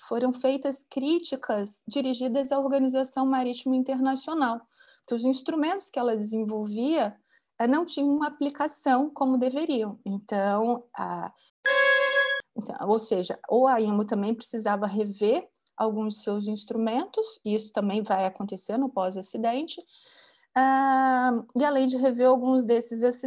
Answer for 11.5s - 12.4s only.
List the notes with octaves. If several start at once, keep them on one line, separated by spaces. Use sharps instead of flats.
C5 C#5 G#6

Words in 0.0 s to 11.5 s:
Foram feitas críticas dirigidas à Organização Marítima Internacional, que os instrumentos que ela desenvolvia eh, não tinham uma aplicação como deveriam. Então, a,